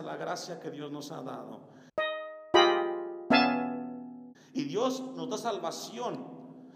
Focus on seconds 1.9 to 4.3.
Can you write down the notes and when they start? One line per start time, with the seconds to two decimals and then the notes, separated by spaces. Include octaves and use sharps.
1.98 D#5
2.54 F4 G4 G#4 D#5 G5 B5
3.30 B3 C#4 E5 F5 G#5 A5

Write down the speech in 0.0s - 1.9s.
a la gracia que Dios nos ha dado.